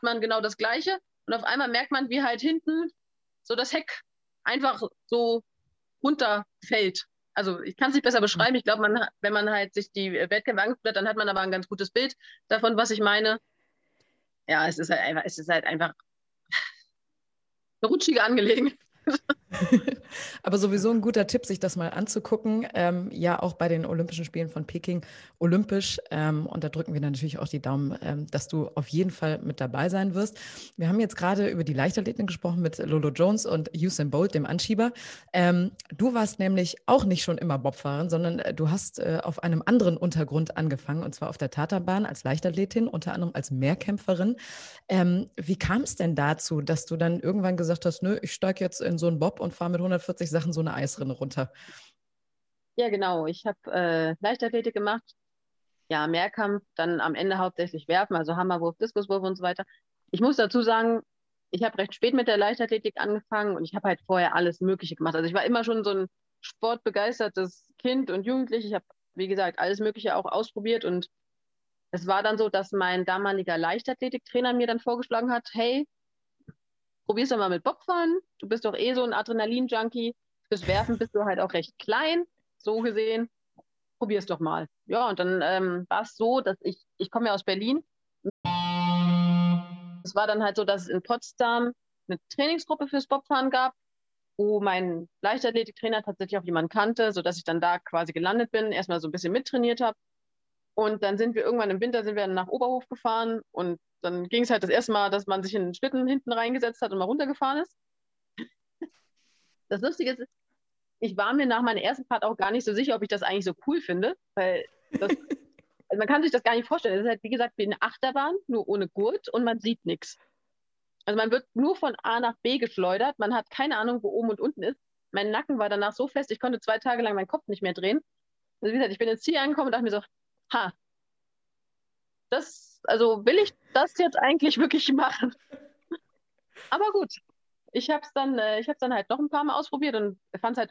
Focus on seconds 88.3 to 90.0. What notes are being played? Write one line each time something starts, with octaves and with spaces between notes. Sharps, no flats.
F3 A5